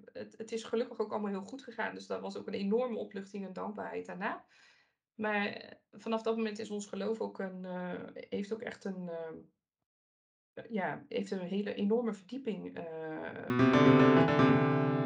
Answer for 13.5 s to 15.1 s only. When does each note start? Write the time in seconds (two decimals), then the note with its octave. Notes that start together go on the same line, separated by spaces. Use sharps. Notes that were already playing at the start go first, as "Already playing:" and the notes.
Already playing: B2
13.59 C3
13.73 D3
13.86 C3
14.00 D3
14.16 E3
14.28 D3
14.39 C3
14.49 C3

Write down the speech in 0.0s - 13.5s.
het, het is gelukkig ook allemaal heel goed gegaan. Dus dat was ook een enorme opluchting en dankbaarheid daarna. Maar eh, vanaf dat moment is ons geloof ook een, uh, heeft ook echt een, uh, ja, heeft een hele enorme verdieping